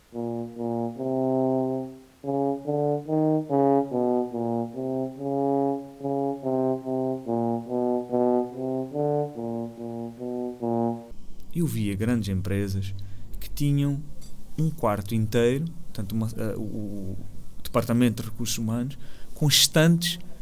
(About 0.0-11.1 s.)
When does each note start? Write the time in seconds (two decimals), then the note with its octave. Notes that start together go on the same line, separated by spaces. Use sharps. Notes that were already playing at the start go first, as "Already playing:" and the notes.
0.14 A#2
0.57 A#2
0.98 C3
2.24 C#3
2.66 D3
3.08 D#3
3.50 C#3
3.92 B2
4.33 A#2
4.75 C3
5.18 C#3
6.01 C#3
6.43 C3
6.84 C3
7.27 A#2
7.68 B2
8.10 B2
8.52 C3
8.93 D3
9.35 A#2
9.77 A#2
10.19 B2
10.61 A#2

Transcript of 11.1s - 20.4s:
Eu via grandes empresas que tinham um quarto inteiro, portanto, uma, uh, o, departamento de recursos humanos, com estantes,